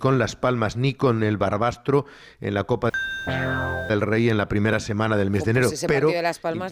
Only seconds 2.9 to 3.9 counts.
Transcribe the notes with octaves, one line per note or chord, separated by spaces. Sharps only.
G6
F2 C3